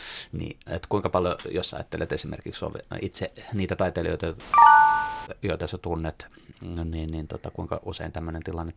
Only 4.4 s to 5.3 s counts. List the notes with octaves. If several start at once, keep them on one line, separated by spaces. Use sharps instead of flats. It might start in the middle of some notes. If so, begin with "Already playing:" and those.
A5 A#5 D6 F#6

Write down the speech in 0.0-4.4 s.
Niin, että kuinka paljon, jos ajattelet esimerkiksi itse niitä taiteilijoita,